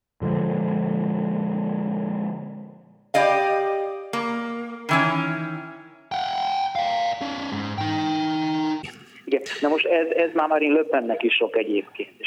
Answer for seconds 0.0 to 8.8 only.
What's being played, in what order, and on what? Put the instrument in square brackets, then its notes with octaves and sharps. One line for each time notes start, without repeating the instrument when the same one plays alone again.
[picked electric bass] A#2 D3 F3 G#3
[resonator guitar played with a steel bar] G4 D5 D#5 F5
A#3
D#3 E3 C#4
[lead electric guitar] F#5 G5
D5 F5
C#4 D5
G#2
D#4 G5